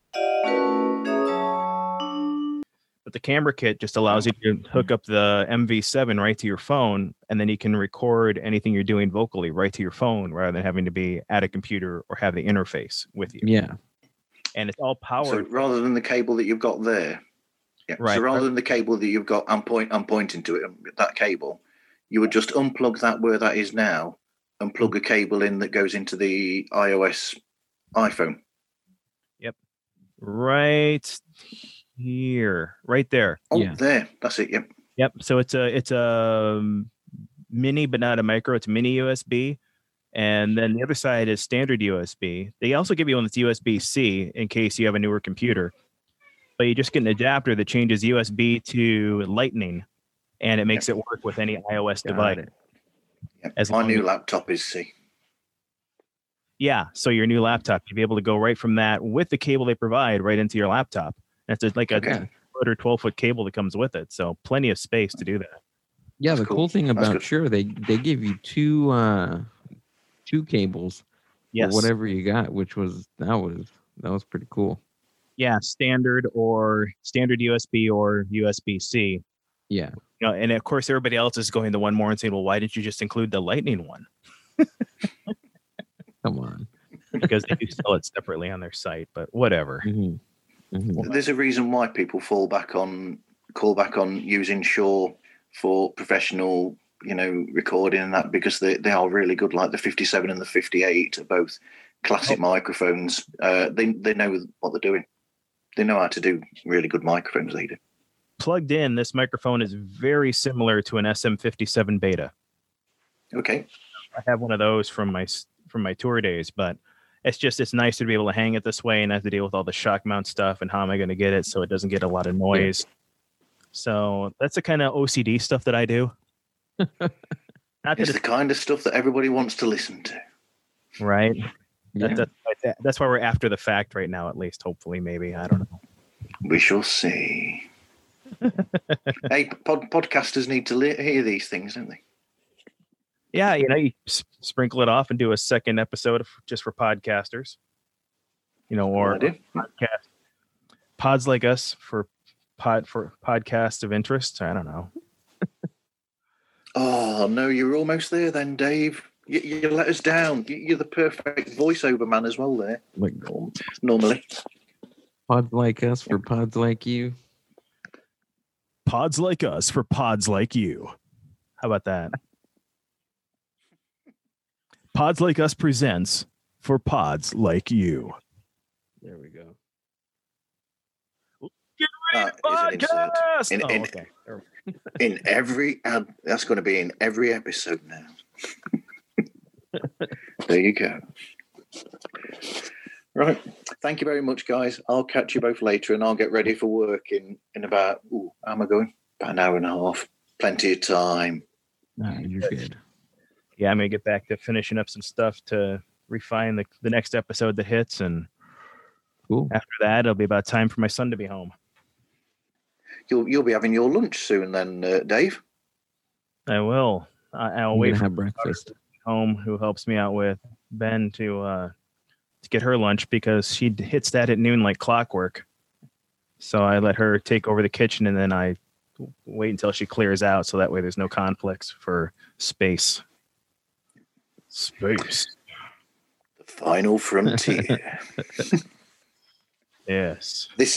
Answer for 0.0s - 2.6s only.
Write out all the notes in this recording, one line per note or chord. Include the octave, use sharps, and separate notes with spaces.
F4 G4 D5 D#5 F5 F#5
A3 C#4 E4 F#4 A#4 B4
C#4 G#4 C#5 E5 A#5 D#6
F#3 C#5 A5 C#6 E6
D4